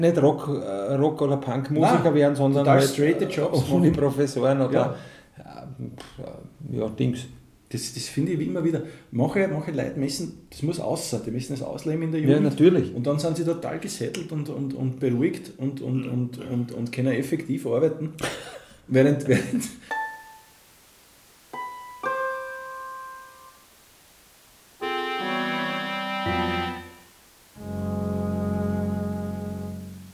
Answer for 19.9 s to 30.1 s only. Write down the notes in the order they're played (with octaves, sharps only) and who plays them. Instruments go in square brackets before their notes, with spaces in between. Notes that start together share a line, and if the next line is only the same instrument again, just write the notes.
[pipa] A5
[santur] B5
C5 D6
[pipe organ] C4 [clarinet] F4 [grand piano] G#4 A4 G#5
[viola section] E3 B3 C#5 [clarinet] G3 [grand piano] F#4
[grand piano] F2 F#3 B6 [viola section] B3 A5
[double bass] F#1 G#3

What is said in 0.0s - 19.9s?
nicht Rock, äh, Rock- oder Punk-Musiker werden, sondern halt, straighte äh, Jobs machen. Uni-Professoren oder Ja. äh, ja, Dings. Das, das finde ich wie immer wieder. Manche, manche Leute messen, das muss aussehen, die müssen das ausleben in der Ja, Jugend. natürlich. Und dann sind sie total gesettelt und, und, und beruhigt und, und, und, und, und können effektiv arbeiten. Während, während,